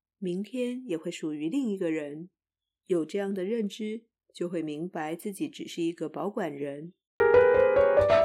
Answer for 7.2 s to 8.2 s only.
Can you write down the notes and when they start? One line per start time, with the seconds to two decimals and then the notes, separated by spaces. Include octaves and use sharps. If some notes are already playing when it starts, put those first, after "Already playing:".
Already playing: G4 G#4 A#4
7.34 B4
7.54 C5
7.76 C#5
7.97 D5
8.10 E5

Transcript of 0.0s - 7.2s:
明天也会属于另一个人。有这样的认知，就会明白自己只是一个保管人。